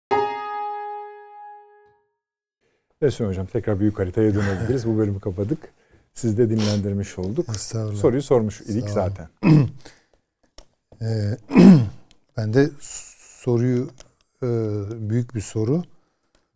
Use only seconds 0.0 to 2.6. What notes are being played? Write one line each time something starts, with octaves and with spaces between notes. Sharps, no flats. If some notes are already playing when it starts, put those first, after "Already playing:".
G#4 A#5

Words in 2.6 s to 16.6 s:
Resul Hocam tekrar büyük haritaya dönebiliriz. bu bölümü kapadık. Siz de dinlendirmiş olduk. Soruyu sormuş idik zaten. Ee, ben de soruyu e, büyük bir soru.